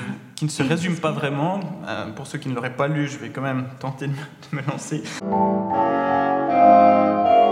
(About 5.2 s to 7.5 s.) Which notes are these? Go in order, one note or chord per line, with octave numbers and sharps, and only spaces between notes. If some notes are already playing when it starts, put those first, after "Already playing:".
Already playing: A2 E3 G3
G5 A5
C#3 F#3 A#3 C#4 E4 G5 A5
F#5 G#5
G#2 F3 G#3 C4 D#4 F5 G5
F5
G#3 C#4 F4 A#4 E5 F#5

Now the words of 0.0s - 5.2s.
ne se résume pas vraiment. Euh, pour ceux qui ne l'auraient pas lu, je vais quand même tenter de me lancer.